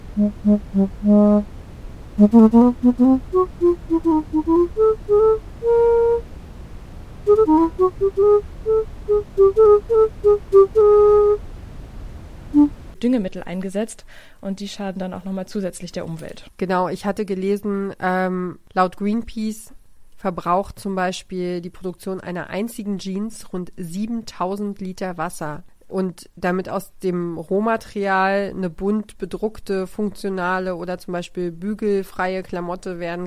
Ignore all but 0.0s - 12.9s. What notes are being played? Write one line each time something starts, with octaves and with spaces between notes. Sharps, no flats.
G#3
G#3
G3
G#3
G#3
A#3
A3
A#3
B3
B3
B3
C4
F#4
F4
E4
E4
D#4
D#4
E4
F4
A4
G#4
A4
A#4
G#4
A4
D#4
E4
F#4
G4
G4
G#4
A4
G#4
G4
A4
G#4
A#4
A4
G#4
G4
A4
G#4
D4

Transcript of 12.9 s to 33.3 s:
Düngemittel eingesetzt und die schaden dann auch nochmal zusätzlich der Umwelt. Genau, ich hatte gelesen, ähm, laut Greenpeace verbraucht zum Beispiel die Produktion einer einzigen Jeans rund 7000 Liter Wasser. Und damit aus dem Rohmaterial eine bunt bedruckte, funktionale oder zum Beispiel bügelfreie Klamotte werden